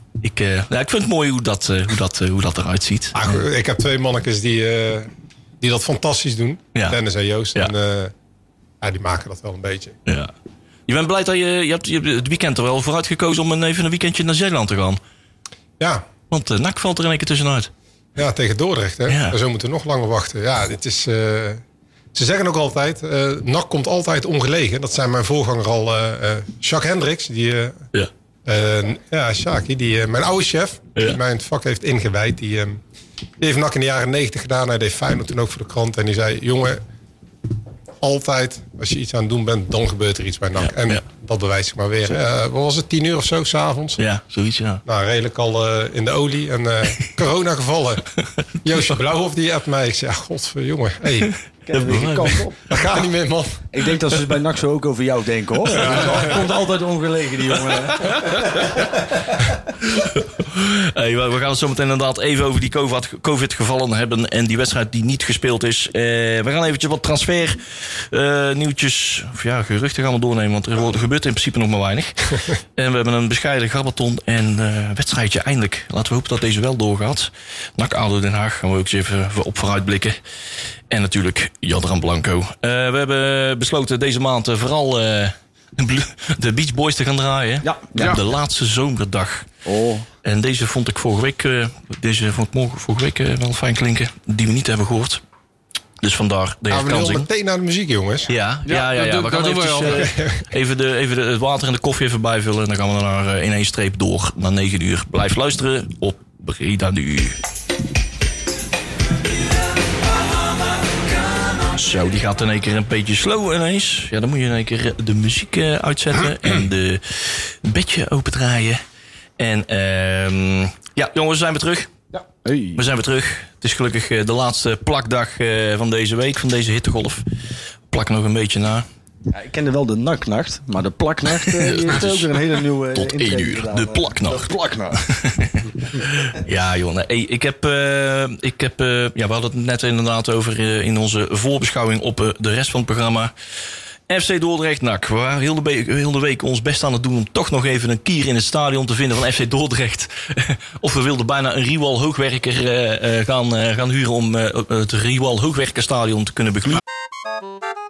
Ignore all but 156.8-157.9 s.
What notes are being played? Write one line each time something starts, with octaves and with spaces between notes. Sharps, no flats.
C5 A#5
C6 C#6
A3 C#5 D#6
G3
G4 A4 F5 G5
G#4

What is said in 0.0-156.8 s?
ik, eh, ja, ik vind het mooi hoe dat, eh, hoe dat, eh, hoe dat eruit ziet. Ah, ik heb twee mannetjes die, eh, die dat fantastisch doen. Ja. Dennis en Joost. Ja. En, eh, ja, die maken dat wel een beetje. Ja. Je bent blij dat je, je, hebt, je hebt het weekend er wel voor uitgekozen om even een weekendje naar Zeeland te gaan. Ja, Want uh, NAC valt er in één keer tussenuit. Ja tegen Dordrecht. Hè? Ja. Zo moeten we nog langer wachten. Ja, dit is... eh, ze zeggen ook altijd, eh NAC komt altijd ongelegen. Dat zijn mijn voorganger al, eh, Jacques Hendricks. Die, Ja. Ja, Shaki, die, mijn oude chef, Ja. die mij in het vak heeft ingewijd, die, die heeft NAC in de jaren negentig gedaan. Hij deed Feyenoord toen ook voor de krant. En die zei, jongen, altijd als je iets aan het doen bent, dan gebeurt er iets bij NAC. Ja, en ja. dat bewijst zich maar weer. Eh, wat was het, tien uur of zo, s'avonds? ja, zoiets ja. Nou, redelijk al eh, in de olie. En eh, corona gevallen. Joosje Blauwhof, die appt mij. Ik zei, ja, godverjongen, hey, Welke kant op. dat gaat niet meer, man. Ik denk dat ze bij NAC zo ook over jou denken hoor. Het komt altijd ongelegen, die jongen. Hey, we gaan het zo meteen inderdaad even over die COVID- COVID-gevallen hebben. En die wedstrijd die niet gespeeld is. Eh, we gaan eventjes wat transfer eh, nieuwtjes, of ja, geruchten gaan we doornemen. Want er wordt- gebeurt in principe nog maar weinig. en we hebben een bescheiden grabbelton en eh wedstrijdje eindelijk. Laten we hopen dat deze wel doorgaat. NAC ADO Den Haag gaan we ook eens even op vooruit blikken. En natuurlijk Jadran Blanco. Eh, we hebben besloten deze maand eh, vooral eh, de Beach Boys te gaan draaien. Ja. Op de laatste zomerdag. Oh, En deze vond ik vorige week, eh, deze vond ik morgen, vorige week wel fijn klinken. Die we niet hebben gehoord. Dus vandaar de Gaan we meteen naar de muziek, jongens. Ja, ja, ja, ja, we doen- gaan eventjes, eh, even, de, even de, het water en de koffie even bijvullen. En dan gaan we naar eh, in één streep door naar 9 uur. Blijf luisteren op Breda nu. Zo, die gaat in één keer een beetje slow ineens. Ja, dan moet je in één keer de muziek eh, uitzetten en de bedje opendraaien. En ehm ja, jongens, we zijn weer terug. hey. We zijn weer terug. Het is gelukkig eh, de laatste plakdag eh, van deze week, van deze hittegolf. We plakken nog een beetje na. Ja, ik kende wel de naknacht, maar de plaknacht eh, heeft ook weer een hele nieuwe Tot intrede één uur, gedaan, de eh. plaknacht. De plaknacht. Ja, joh. hey, ik heb, eh, ik heb eh, ja, we hadden het net inderdaad over eh, in onze voorbeschouwing op eh, de rest van het programma. FC Dordrecht NAC. We waren heel de, be- heel de week ons best aan het doen om toch nog even een kier in het stadion te vinden van FC Dordrecht. of we wilden bijna een Riewal hoogwerker eh, eh, gaan, eh, gaan huren om het Riewal hoogwerkerstadion te kunnen begluren.